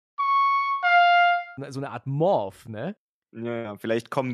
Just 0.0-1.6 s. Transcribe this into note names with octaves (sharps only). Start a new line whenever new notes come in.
C#6
F5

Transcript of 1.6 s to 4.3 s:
eine, so eine Art Morph, ne? Ja, ja, vielleicht kommen